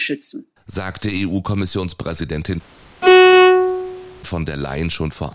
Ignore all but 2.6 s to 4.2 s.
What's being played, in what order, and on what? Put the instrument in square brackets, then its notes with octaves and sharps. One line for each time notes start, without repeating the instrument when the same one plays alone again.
[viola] F#4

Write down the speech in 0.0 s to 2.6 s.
schützen sagte EU-Kommissionspräsidentin